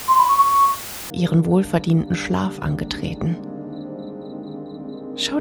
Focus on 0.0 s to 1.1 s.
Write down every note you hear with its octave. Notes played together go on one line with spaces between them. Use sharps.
C6
B5
C#6
C#6